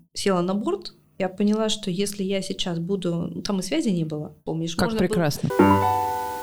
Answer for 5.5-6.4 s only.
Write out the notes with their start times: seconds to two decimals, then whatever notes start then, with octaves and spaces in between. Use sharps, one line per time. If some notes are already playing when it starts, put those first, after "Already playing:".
Already playing: G4 B4
5.59 G2 A5
5.71 B5
5.81 F#5 A5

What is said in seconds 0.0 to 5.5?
села на борт, я поняла, что если я сейчас буду... Ну, там и связи не было, помнишь? Как прекрасно.